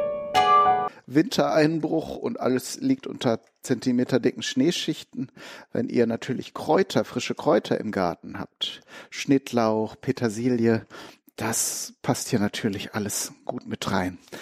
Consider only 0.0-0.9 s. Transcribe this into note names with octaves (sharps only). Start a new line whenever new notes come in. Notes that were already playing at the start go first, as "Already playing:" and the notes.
Already playing: C#5 D5
G#4 B4 D5 F#5
F#5